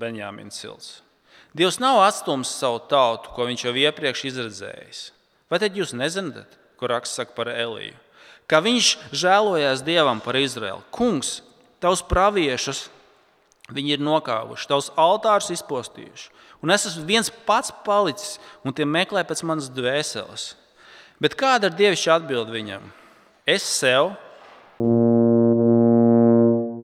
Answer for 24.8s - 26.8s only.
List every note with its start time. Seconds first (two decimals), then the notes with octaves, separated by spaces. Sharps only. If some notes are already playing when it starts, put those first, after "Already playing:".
Already playing: A#2
25.56 A#2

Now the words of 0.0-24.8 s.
Benjāminas cilts. Dievs nav atstūmis savu tautu, ko viņš jau iepriekš izredzējis. Vai tad jūs nezināt, ko raksts saka par Eliju? Kā viņš žēlojās Dievam par Izraēlu. Kungs, tavs praviešus viņi ir nokāvuši, tavs altārus izpostījuši. Un es esmu viens pats palicis, un tie meklē pēc manas dvēseles. Bet kāda ir dievišķa atbilde viņam? Es sev